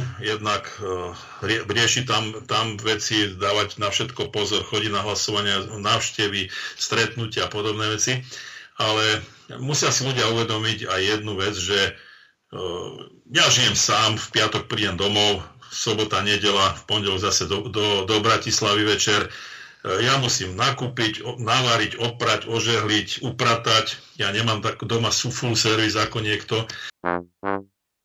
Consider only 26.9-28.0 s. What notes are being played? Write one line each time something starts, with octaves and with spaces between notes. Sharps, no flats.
F2
G2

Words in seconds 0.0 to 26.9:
jednak e, rieši tam, tam veci, dávať na všetko pozor, chodiť na hlasovania, návštevy, stretnutia a podobné veci, ale musia si ľudia uvedomiť aj jednu vec, že e, ja žijem sám, v piatok prídem domov, sobota, nedela, v pondelok zase do, do, do Bratislavy večer, e, ja musím nakúpiť, navariť, oprať, ožehliť, upratať. Ja nemám tak doma full service ako niekto